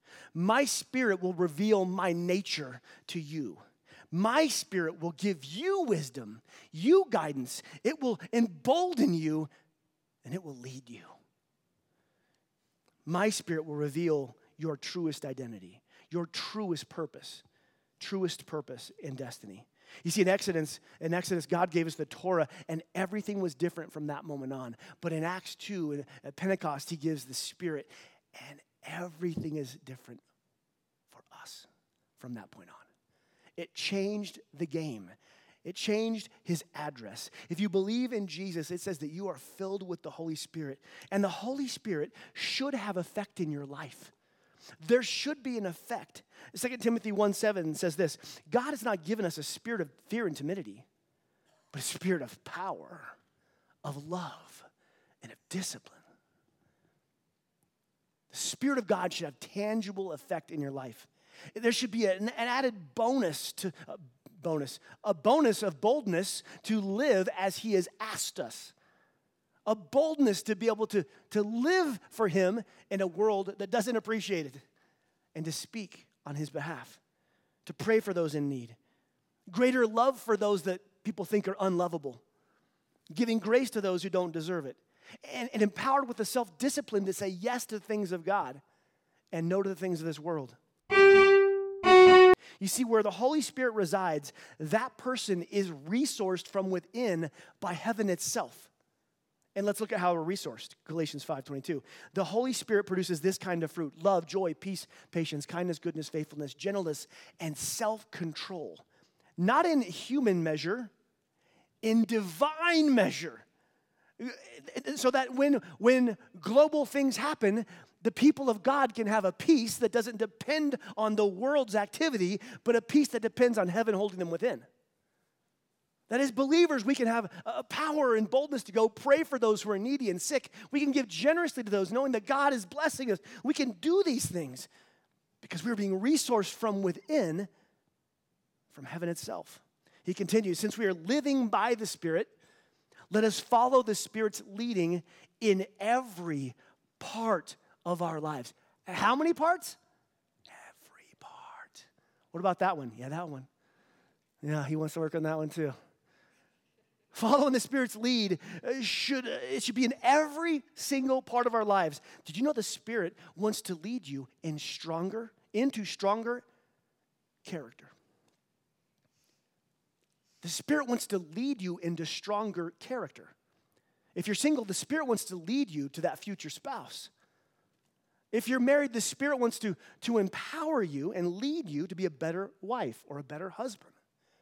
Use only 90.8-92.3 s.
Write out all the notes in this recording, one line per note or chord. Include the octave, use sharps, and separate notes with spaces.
G4
F#4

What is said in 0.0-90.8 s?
my spirit will reveal my nature to you. My spirit will give you wisdom, you guidance. It will embolden you, and it will lead you. My spirit will reveal your truest identity, your truest purpose, truest purpose and destiny. You see, in Exodus, in Exodus, God gave us the Torah, and everything was different from that moment on. But in Acts 2, at Pentecost, He gives the Spirit, and everything is different for us from that point on. It changed the game. It changed his address. If you believe in Jesus, it says that you are filled with the Holy Spirit. And the Holy Spirit should have effect in your life there should be an effect. 2 Timothy 1 7 says this God has not given us a spirit of fear and timidity, but a spirit of power, of love, and of discipline. The Spirit of God should have tangible effect in your life. There should be an, added bonus to a bonus, a bonus of boldness to live as He has asked us a boldness to be able to, to live for Him in a world that doesn't appreciate it, and to speak on His behalf, to pray for those in need, greater love for those that people think are unlovable, giving grace to those who don't deserve it, and, and empowered with the self discipline to say yes to the things of God and no to the things of this world.